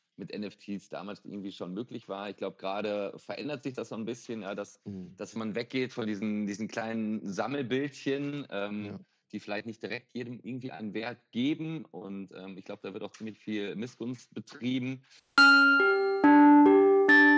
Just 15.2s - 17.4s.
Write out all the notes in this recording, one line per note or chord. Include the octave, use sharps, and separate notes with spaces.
C#4 F6
G4
D4
G4
D4 A6